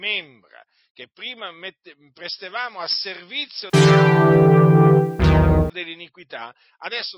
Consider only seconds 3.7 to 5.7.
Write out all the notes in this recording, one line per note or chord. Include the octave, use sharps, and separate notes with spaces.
D3 E3 G4
B1 E2 D#3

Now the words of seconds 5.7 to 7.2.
dell'iniquità, adesso